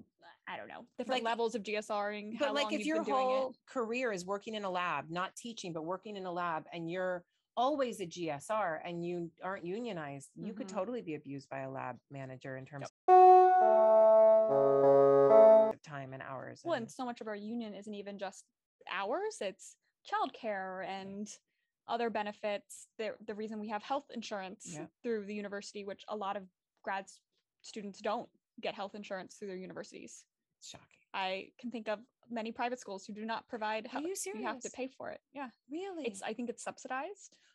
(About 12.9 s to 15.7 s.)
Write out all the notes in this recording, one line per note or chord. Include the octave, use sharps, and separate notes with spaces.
F#4
A3
C#3
C#3
A3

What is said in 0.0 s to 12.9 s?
I don't know, different Like- levels of GSRing. But how like if your whole career is working in a lab, not teaching, but working in a lab, and you're always a GSR and you aren't unionized, you could Mhm. totally be abused by a lab manager in terms Yep.